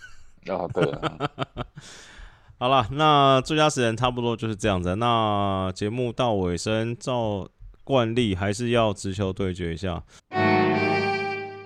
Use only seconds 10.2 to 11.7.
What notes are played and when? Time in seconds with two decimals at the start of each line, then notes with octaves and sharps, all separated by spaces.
10.34 G#2 D#3 F#3 A3 F#4
10.74 G4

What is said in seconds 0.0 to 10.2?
啊，对，好了，那最佳时人差不多就是这样子，那节目到尾声，照。惯例还是要直球对决一下。